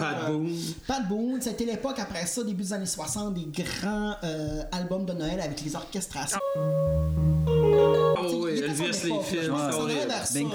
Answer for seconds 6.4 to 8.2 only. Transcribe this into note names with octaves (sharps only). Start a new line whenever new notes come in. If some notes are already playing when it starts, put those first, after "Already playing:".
Already playing: C#5
D#3
D#2
D#3
D#3 A#4
G#4
C#5
D#3 A#4
C#5